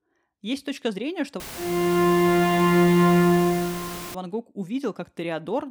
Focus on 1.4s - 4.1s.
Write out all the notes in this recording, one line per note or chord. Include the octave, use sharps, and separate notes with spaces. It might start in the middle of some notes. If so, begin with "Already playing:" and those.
F3 F4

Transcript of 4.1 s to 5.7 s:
Ван Гог увидел, как Тореадор